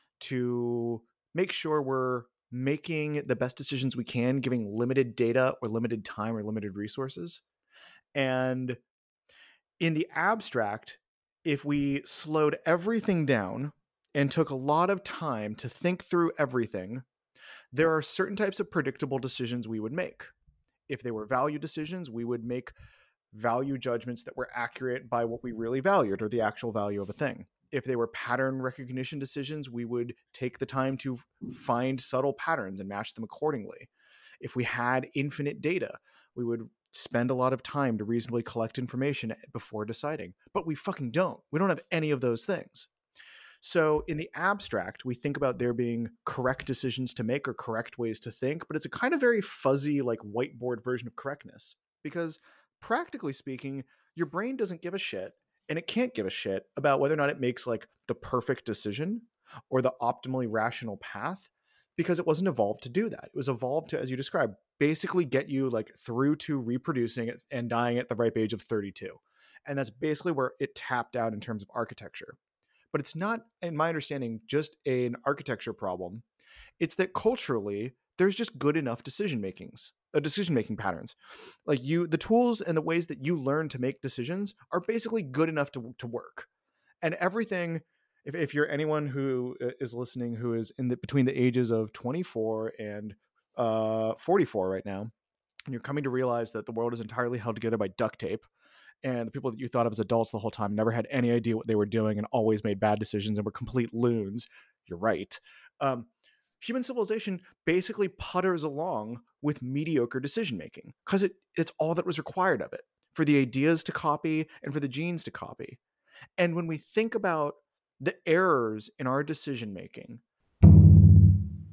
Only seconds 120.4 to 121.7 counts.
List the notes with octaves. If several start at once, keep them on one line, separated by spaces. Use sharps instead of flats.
E2 G2 D#3 G3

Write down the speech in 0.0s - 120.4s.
to make sure we're making the best decisions we can, giving limited data or limited time or limited resources. And in the abstract, if we slowed everything down and took a lot of time to think through everything, there are certain types of predictable decisions we would make. If they were value decisions, we would make value judgments that were accurate by what we really valued or the actual value of a thing. If they were pattern recognition decisions, we would take the time to find subtle patterns and match them accordingly. If we had infinite data, we would spend a lot of time to reasonably collect information before deciding. But we fucking don't. We don't have any of those things. So, in the abstract, we think about there being correct decisions to make or correct ways to think, but it's a kind of very fuzzy, like whiteboard version of correctness. Because practically speaking, your brain doesn't give a shit and it can't give a shit about whether or not it makes like the perfect decision or the optimally rational path because it wasn't evolved to do that. It was evolved to, as you described, basically get you like through to reproducing and dying at the ripe age of 32. And that's basically where it tapped out in terms of architecture. But it's not, in my understanding, just an architecture problem. It's that culturally, there's just good enough decision makings, uh, decision making patterns. Like you, the tools and the ways that you learn to make decisions are basically good enough to, to work. And everything, if, if you're anyone who uh, listening who is in the between the ages of 24 and uh, 44 right now, and you're coming to realize that the world is entirely held together by duct tape and the people that you thought of as adults the whole time never had any idea what they were doing and always made bad decisions and were complete loons. You're right. Um, human civilization basically putters along with mediocre decision making because it, it's all that was required of it for the ideas to copy and for the genes to copy. And when we think about the errors in our decision making